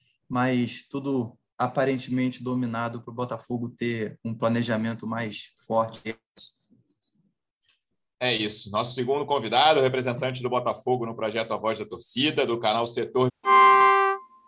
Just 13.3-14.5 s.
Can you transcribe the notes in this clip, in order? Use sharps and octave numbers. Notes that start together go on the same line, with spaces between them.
G4 C6